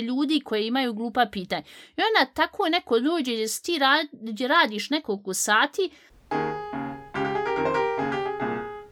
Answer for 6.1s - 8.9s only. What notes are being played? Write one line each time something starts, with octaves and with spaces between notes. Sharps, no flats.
D#2 D#3 G#4
D#2 C#3
C#2 C#3 G4
G4
G#4
G4 A#4
F2 D#3 A#4
C5
G4 A#4
D#2 C#3 G#4
G4
G#4
C2 A#2 G#4